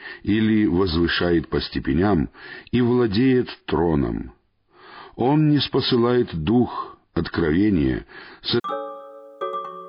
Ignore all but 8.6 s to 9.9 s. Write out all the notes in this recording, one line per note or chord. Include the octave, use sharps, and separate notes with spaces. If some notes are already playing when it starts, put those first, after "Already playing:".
D6
D4 A4 C#5 E6
F#4 A4 C#5 D6
D6
C#6